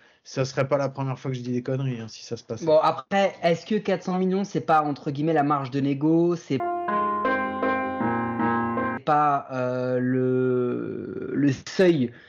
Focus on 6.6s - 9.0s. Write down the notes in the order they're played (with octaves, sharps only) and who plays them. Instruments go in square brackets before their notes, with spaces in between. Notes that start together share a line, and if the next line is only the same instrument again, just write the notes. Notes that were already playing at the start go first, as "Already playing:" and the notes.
Already playing: [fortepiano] F4
G#3
C4
C4
A#2
A#2
C4